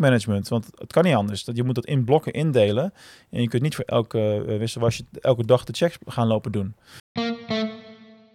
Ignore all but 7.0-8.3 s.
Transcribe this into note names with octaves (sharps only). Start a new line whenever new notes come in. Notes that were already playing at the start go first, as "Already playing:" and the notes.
A#3
A3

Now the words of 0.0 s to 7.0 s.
management. Want het kan niet anders. Je moet dat in blokken indelen. En je kunt niet voor elke uh, elke dag de checks gaan lopen doen.